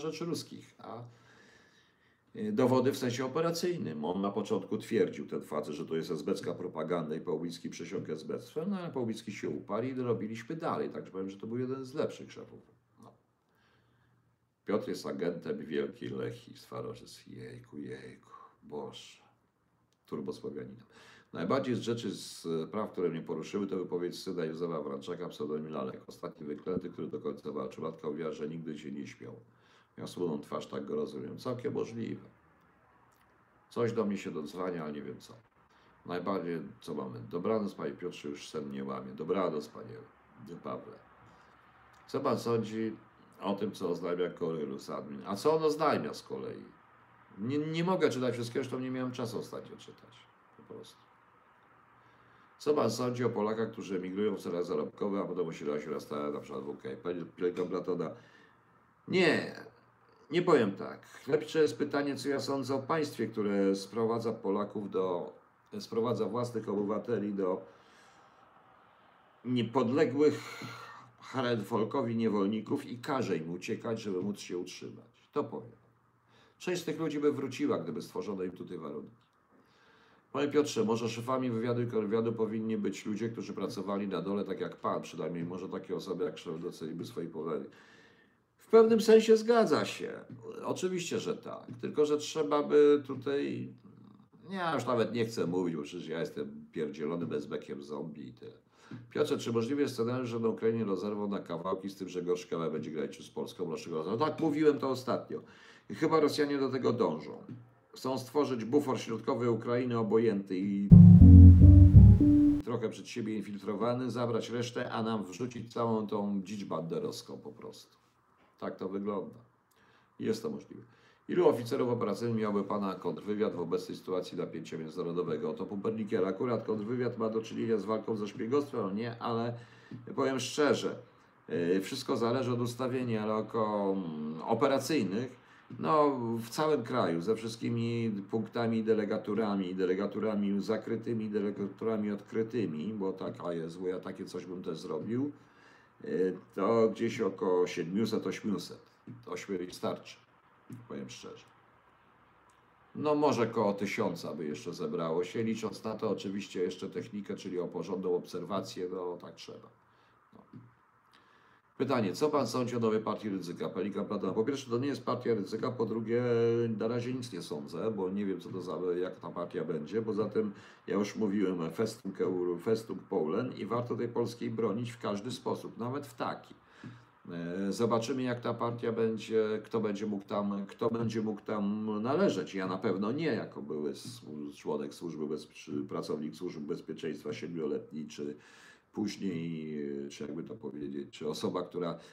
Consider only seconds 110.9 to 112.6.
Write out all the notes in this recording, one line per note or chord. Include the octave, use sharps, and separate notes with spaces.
G#2 D3 F3
F2 F#3 A#3 C#4
C#2 F#2 G#3 D4
C#2 G#2 F#3 G#3
D4